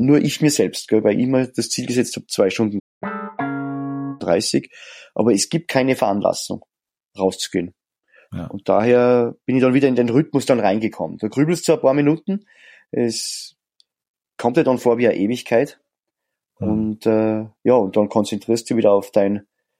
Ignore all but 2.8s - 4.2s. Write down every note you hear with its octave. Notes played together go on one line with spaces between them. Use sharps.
G3 G#3 A4
C#3 C#4 G#4 A#4 F5